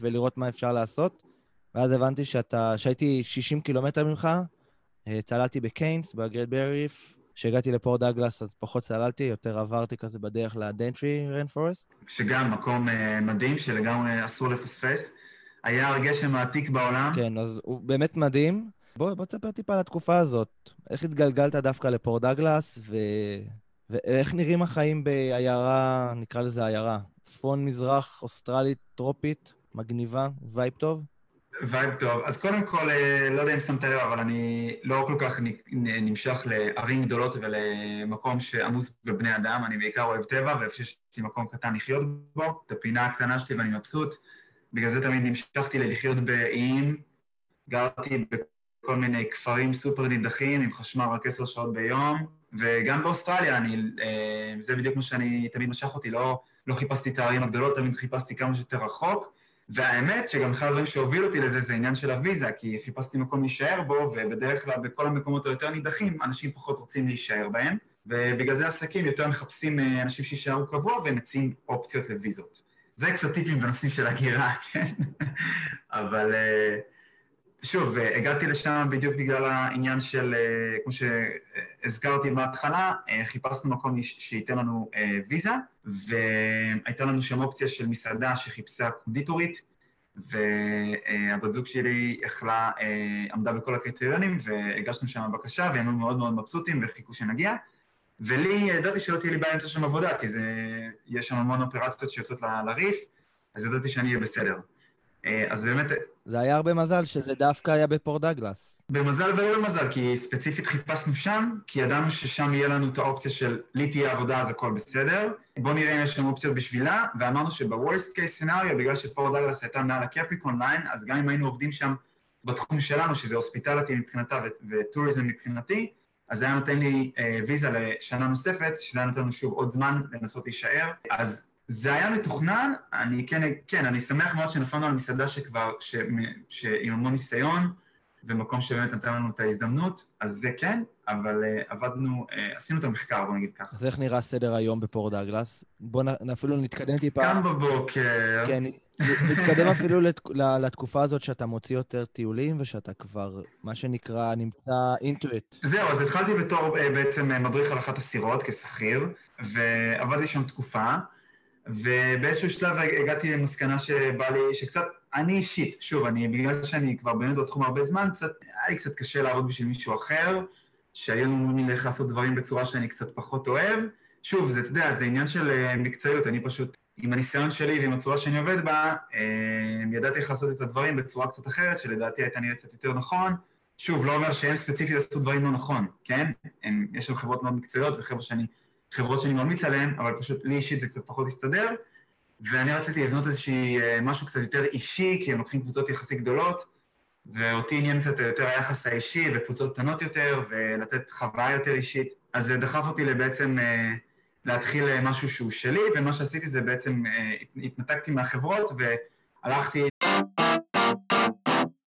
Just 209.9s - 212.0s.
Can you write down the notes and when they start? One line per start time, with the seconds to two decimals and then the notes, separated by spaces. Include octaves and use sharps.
210.03 G3 D4 F4 C5
210.39 E3 A#3 E4
210.75 A#2 G3 A#3 F4 A#4
211.11 A2 G3 A#3
211.47 E2 C3 E3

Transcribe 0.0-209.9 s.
ולראות מה אפשר לעשות. ואז הבנתי שאתה, שהייתי 60 קילומטר ממך, אה, צללתי בקיינס, ב Great Barrier Reef. כשהגעתי לפורט דאגלס אז פחות צללתי, יותר עברתי כזה בדרך ל Daintree Rainforest. שגם מקום אה, מדהים שלגמרי אסור לפספס. יער הגשם העתיק בעולם. כן, אז הוא באמת מדהים. בוא, בוא תספר טיפה על התקופה הזאת. איך התגלגלת דווקא לפורט דאגלס, ו... ואיך נראים החיים בעיירה, נקרא לזה עיירה, צפון-מזרח, אוסטרלית, טרופית, מגניבה, וייב טוב? וייב טוב. אז קודם כל, אה, לא יודע אם שמת לב, אבל אני לא כל כך נמשך לערים גדולות ולמקום שעמוס בבני אדם. אני בעיקר אוהב טבע, ואיפה שיש לי מקום קטן לחיות בו, את הפינה הקטנה שלי ואני מבסוט. בגלל זה תמיד נמשכתי ללחיות באיים. גרתי בכל מיני כפרים סופר נידחים, עם חשמל רק עשר שעות ביום, וגם באוסטרליה, אני, אה, זה בדיוק מה שאני, תמיד משך אותי, לא, לא חיפשתי את הערים הגדולות, תמיד חיפשתי כמה שיותר רחוק. והאמת שגם אחד הדברים שהובילו אותי לזה זה עניין של הוויזה, כי חיפשתי מקום להישאר בו, ובדרך כלל בכל המקומות היותר נידחים, אנשים פחות רוצים להישאר בהם, ובגלל זה עסקים יותר מחפשים אה, אנשים שיישארו קבוע ומציעים אופציות לוויזות. זה קצת טיפים בנושאים של הגירה, כן? אבל אה, שוב, אה, הגעתי לשם בדיוק בגלל העניין של, כמו שהזכרתי בהתחלה, חיפשנו מקום שייתן לנו ויזה, והייתה לנו שם אופציה של מסעדה שחיפשה קונדיטורית, והבת זוג שלי יכלה, אה, עמדה בכל הקריטריונים, והגשנו שם בקשה, והם היו מאוד מאוד מבסוטים וחיכו שנגיע. ולי, ידעתי שלא תהיה לי בעיה למצוא שם עבודה, כי זה, יש שם המון אופרציות שיוצאות לריף, אז ידעתי שאני אהיה בסדר. אה, אז באמת, זה היה הרבה מזל שזה דווקא היה בפורט דאגלס. במזל ולא במזל, כי ספציפית חיפשנו שם, כי ידענו ששם יהיה לנו את האופציה של לי תהיה עבודה אז הכל בסדר. בואו נראה אם יש שם אופציות בשבילה, ואמרנו שב worst case scenario, בגלל שפורט דאגלס הייתה מעל ה Capricorn line, אז גם אם היינו עובדים שם בתחום שלנו, שזה hospitality מבחינתה ו tourism מבחינתי, אז זה היה נותן לי אה, ויזה לשנה נוספת, שזה היה נותן לנו שוב עוד זמן לנסות להישאר. אז זה היה מתוכנן, אני כן, כן, אני שמח מאוד שנפלנו על מסעדה שכבר, ש, שעם המון ניסיון, ומקום שבאמת נתן לנו את ההזדמנות, אז זה כן, אבל uh, עבדנו, uh, עשינו את המחקר, בוא נגיד ככה. אז איך נראה סדר היום בפור דאגלס? בואו נ, אפילו נתקדם טיפה. קם בבוקר. כן, נתקדם אפילו לת, לתקופה הזאת שאתה מוציא יותר טיולים, ושאתה כבר, מה שנקרא, נמצא אינטואט. זהו, אז התחלתי בתור uh, בעצם מדריך על אחת הסירות כשכיר, ועבדתי שם תקופה. ובאיזשהו שלב הגעתי למסקנה שבא לי, שקצת, אני אישית, שוב, אני, בגלל שאני כבר באמת בתחום הרבה זמן, קצת, היה לי קצת קשה לעבוד בשביל מישהו אחר, שהיו אומרים לי איך לעשות דברים בצורה שאני קצת פחות אוהב. שוב, זה, אתה יודע, זה עניין של אה, מקצועיות, אני פשוט, עם הניסיון שלי ועם הצורה שאני עובד בה, אה, ידעתי איך לעשות את הדברים בצורה קצת אחרת, שלדעתי הייתה נראית קצת יותר נכון. שוב, לא אומר שהם ספציפית עשו דברים לא נכון, כן? הם, יש שם חברות מאוד מקצועיות וחבר'ה שאני חברות שאני ממליץ עליהן, אבל פשוט לי אישית זה קצת פחות הסתדר, ואני רציתי לבנות איזושהי, אה, משהו קצת יותר אישי, כי הם לוקחים קבוצות יחסית גדולות, ואותי עניין קצת יותר היחס האישי וקבוצות קטנות יותר, ולתת חוויה יותר אישית. אז זה דחף אותי בעצם אה, להתחיל אה, משהו שהוא שלי, ומה שעשיתי זה בעצם, התנתקתי מהחברות, והלכתי